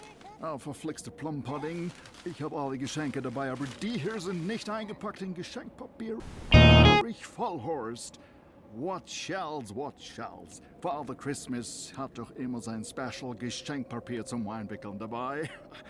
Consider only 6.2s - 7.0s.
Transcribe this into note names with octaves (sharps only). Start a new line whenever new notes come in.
D#2 A#2 A3 D#4
G#4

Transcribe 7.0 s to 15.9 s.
Ich Vollhorst. What shells, what shells. Father Christmas hat doch immer sein Special Geschenkpapier zum Weinwickeln dabei.